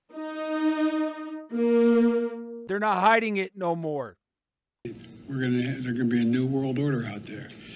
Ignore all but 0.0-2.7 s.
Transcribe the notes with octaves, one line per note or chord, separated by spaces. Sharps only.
D#4
A#3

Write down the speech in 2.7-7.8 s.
They're not hiding it no more. We're gonna there's gonna be a new world order out there,